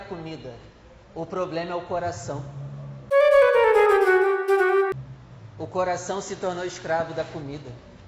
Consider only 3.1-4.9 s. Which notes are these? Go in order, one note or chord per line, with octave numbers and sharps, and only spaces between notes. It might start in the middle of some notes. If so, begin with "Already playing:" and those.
C#5
D5
C#5
B4
A#4
A4
G#4
G4
G4
F#4
G4
G4
F#4
G4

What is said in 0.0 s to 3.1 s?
comida, o problema é o coração.